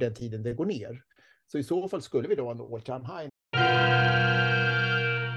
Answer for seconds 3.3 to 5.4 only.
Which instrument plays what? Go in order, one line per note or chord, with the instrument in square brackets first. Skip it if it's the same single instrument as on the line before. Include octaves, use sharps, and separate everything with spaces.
[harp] B2 F4 [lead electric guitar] A#4 F#5 [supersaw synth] F6 G6